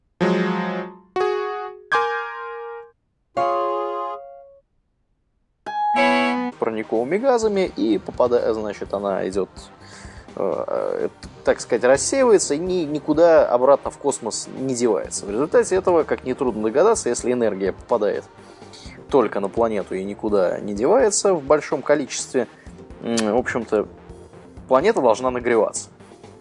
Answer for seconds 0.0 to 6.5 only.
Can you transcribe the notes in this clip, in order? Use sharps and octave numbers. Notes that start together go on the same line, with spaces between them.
F3 F#3 G#3
F#4 G#4
A#4 G#5 C6 D6 G6 G#6
F4 G#4 C#5 F5
G#5
B3 E4 C#5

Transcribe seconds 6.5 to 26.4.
парниковыми газами и попадает, значит, она идет, э, э, так сказать, рассеивается и ни, никуда обратно в космос не девается. В результате этого, как нетрудно догадаться, если энергия попадает только на планету и никуда не девается в большом количестве, в общем-то, планета должна нагреваться.